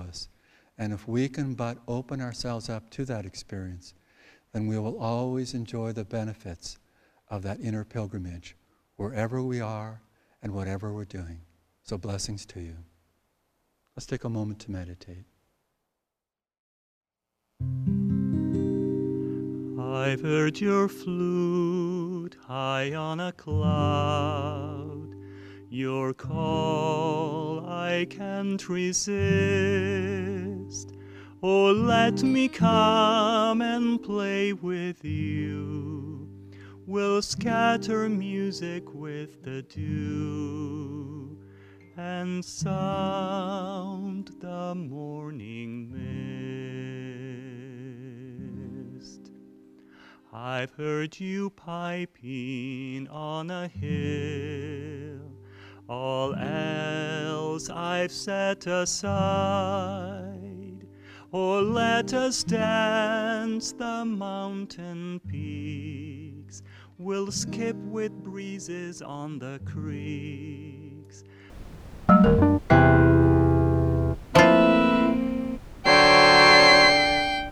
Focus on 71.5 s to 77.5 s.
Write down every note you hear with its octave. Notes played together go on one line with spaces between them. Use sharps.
F#3 G3 A3
D#1 D#2 A#4
F#2 D4
E2 C3 C4 E4 F#6 C7
F3 A3 A#3 C4 E4 F4 B4 E5
D3 F#3 C5 C#5 G5 C7